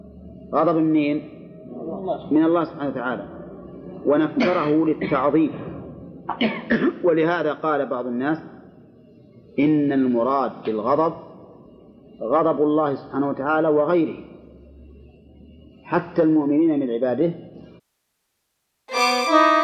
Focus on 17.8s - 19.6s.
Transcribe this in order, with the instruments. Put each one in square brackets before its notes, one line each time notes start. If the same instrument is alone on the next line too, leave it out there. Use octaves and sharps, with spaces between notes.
[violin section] B3 C5 D6
[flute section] D#4 D6 [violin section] E4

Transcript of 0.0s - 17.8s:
غضب منين؟ من الله سبحانه وتعالى. ونكره للتعظيم. ولهذا قال بعض الناس إن المراد بالغضب غضب الله سبحانه وتعالى وغيره. حتى المؤمنين من عباده